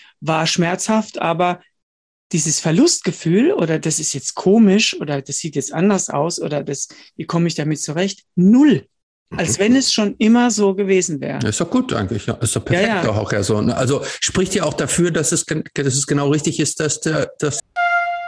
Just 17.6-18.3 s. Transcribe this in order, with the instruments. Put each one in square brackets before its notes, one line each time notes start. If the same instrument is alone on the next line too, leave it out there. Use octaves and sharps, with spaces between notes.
[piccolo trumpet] F5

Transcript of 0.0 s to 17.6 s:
war schmerzhaft, aber dieses Verlustgefühl oder das ist jetzt komisch oder das sieht jetzt anders aus oder das, wie komme ich damit zurecht? Null. Als wenn es schon immer so gewesen wäre. Ist doch gut eigentlich, ja. Ist doch perfekt ja, ja. auch ja so. Ne? Also spricht ja auch dafür, dass es, dass es genau richtig ist, dass der, dass